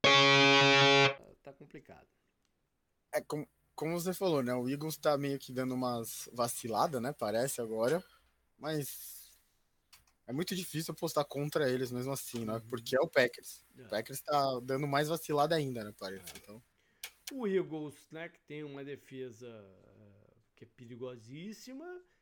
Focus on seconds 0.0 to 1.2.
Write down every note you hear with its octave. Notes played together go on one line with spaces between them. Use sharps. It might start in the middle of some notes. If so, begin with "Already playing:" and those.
G#4 C#5